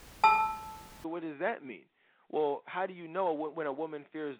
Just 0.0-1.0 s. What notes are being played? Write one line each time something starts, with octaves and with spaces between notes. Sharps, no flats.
A5 C6 E6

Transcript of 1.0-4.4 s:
what does that mean? Well, how do you know when a woman fears